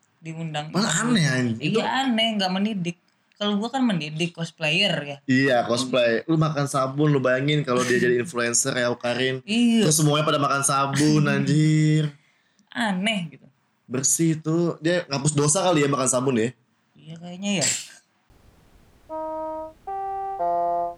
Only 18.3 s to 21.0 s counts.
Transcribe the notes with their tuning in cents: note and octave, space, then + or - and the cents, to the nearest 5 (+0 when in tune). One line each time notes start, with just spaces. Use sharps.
D#4 +20
G4 -10
F3 -20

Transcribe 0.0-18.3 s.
diundang. Malah aneh anjing. Itu- Iya aneh, nggak mendidik. Kalau gue kan mendidik cosplayer ya. Iya cosplay. Lu makan sabun lu bayangin kalau dia jadi influencer ya Karin. Iya, Terus semuanya pada makan sabun anjir. aneh gitu. Bersih tuh. Dia ngapus dosa kali ya makan sabun ya. Iya kayaknya ya.